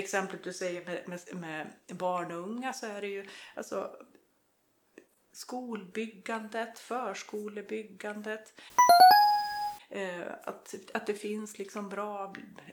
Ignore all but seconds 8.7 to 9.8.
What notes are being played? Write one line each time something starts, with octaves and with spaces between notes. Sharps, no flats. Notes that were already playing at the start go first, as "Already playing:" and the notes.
B5
F5
F#5
G#5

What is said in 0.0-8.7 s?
exemplet du säger med, med, med barn och unga så är det ju alltså skolbyggandet, förskolebyggandet,